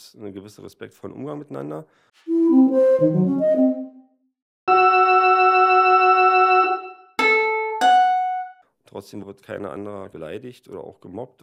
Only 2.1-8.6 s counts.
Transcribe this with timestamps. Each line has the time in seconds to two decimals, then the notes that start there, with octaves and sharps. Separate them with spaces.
2.28 E4
2.51 C4
2.70 C5
3.00 D#3
3.12 F#3
3.25 C#4
3.39 D#5
3.56 C4
4.68 F#4 E6
7.19 A4
7.81 F#5